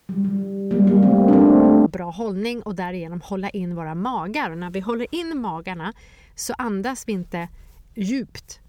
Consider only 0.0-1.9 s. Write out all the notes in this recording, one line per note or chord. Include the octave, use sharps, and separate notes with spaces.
G3
G3
G3 A#3
G3 A#3
A3 C4
D4
A3 C4
A3